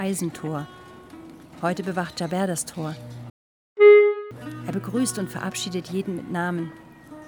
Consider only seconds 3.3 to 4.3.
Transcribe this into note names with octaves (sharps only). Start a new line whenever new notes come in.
G#4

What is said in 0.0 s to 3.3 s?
Eisentor. Heute bewacht Jaber das Tor.